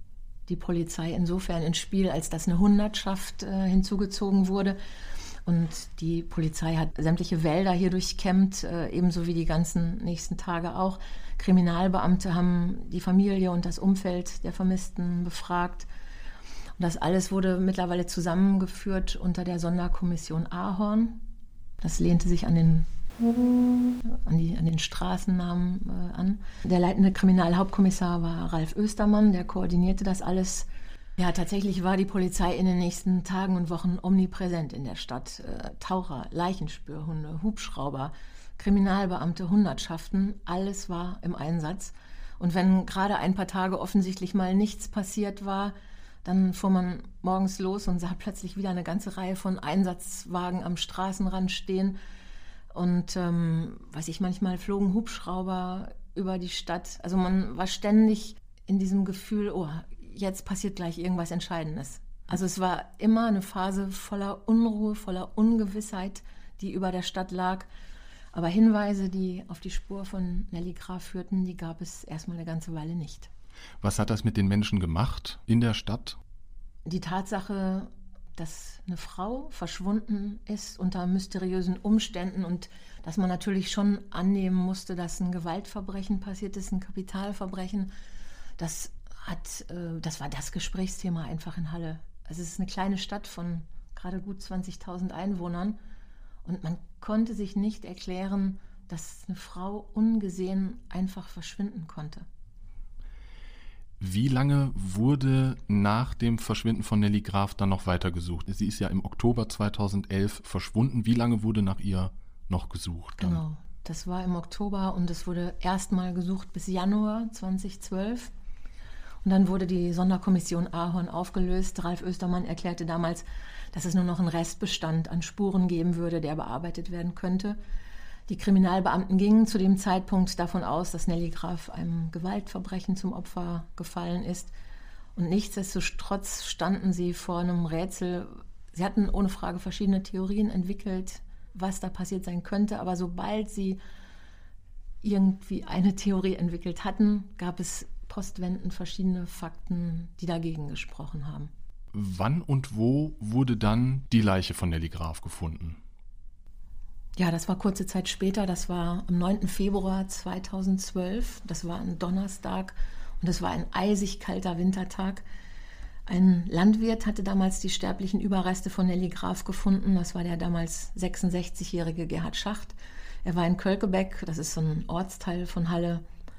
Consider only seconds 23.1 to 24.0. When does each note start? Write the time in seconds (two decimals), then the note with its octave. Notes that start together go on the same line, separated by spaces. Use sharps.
23.19 A#3
23.34 B3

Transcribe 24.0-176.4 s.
an die, an den Straßennamen äh, an. Der leitende Kriminalhauptkommissar war Ralf Östermann, der koordinierte das alles ja, tatsächlich war die Polizei in den nächsten Tagen und Wochen omnipräsent in der Stadt. Äh, Taucher, Leichenspürhunde, Hubschrauber, Kriminalbeamte, Hundertschaften, alles war im Einsatz. Und wenn gerade ein paar Tage offensichtlich mal nichts passiert war, dann fuhr man morgens los und sah plötzlich wieder eine ganze Reihe von Einsatzwagen am Straßenrand stehen. Und ähm, weiß ich, manchmal flogen Hubschrauber über die Stadt. Also man war ständig in diesem Gefühl, oh, jetzt passiert gleich irgendwas Entscheidendes. Also es war immer eine Phase voller Unruhe, voller Ungewissheit, die über der Stadt lag. Aber Hinweise, die auf die Spur von Nelly Graf führten, die gab es erstmal eine ganze Weile nicht. Was hat das mit den Menschen gemacht in der Stadt? Die Tatsache, dass eine Frau verschwunden ist unter mysteriösen Umständen und dass man natürlich schon annehmen musste, dass ein Gewaltverbrechen passiert ist, ein Kapitalverbrechen, das hat, äh, das war das Gesprächsthema einfach in Halle. Also es ist eine kleine Stadt von gerade gut 20.000 Einwohnern und man konnte sich nicht erklären, dass eine Frau ungesehen einfach verschwinden konnte. Wie lange wurde nach dem Verschwinden von Nelly Graf dann noch weiter gesucht? Sie ist ja im Oktober 2011 verschwunden. Wie lange wurde nach ihr noch gesucht? Dann? Genau, das war im Oktober und es wurde erstmal gesucht bis Januar 2012. Und dann wurde die Sonderkommission Ahorn aufgelöst. Ralf Östermann erklärte damals, dass es nur noch einen Restbestand an Spuren geben würde, der bearbeitet werden könnte. Die Kriminalbeamten gingen zu dem Zeitpunkt davon aus, dass Nelly Graf einem Gewaltverbrechen zum Opfer gefallen ist. Und nichtsdestotrotz standen sie vor einem Rätsel. Sie hatten ohne Frage verschiedene Theorien entwickelt, was da passiert sein könnte. Aber sobald sie irgendwie eine Theorie entwickelt hatten, gab es postwendend verschiedene Fakten, die dagegen gesprochen haben. Wann und wo wurde dann die Leiche von Nelly Graf gefunden? Ja, das war kurze Zeit später. Das war am 9. Februar 2012. Das war ein Donnerstag und es war ein eisig kalter Wintertag. Ein Landwirt hatte damals die sterblichen Überreste von Nelly Graf gefunden. Das war der damals 66-jährige Gerhard Schacht. Er war in Kölkebeck, das ist so ein Ortsteil von Halle,